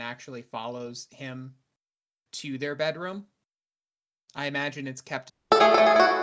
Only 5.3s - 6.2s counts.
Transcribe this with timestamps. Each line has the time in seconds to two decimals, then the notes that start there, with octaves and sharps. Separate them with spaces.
5.52 A4
5.60 A3 G#4
5.74 A4
5.78 A3
5.86 G#4
5.96 E4 F#4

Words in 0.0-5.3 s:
actually follows him to their bedroom. I imagine it's kept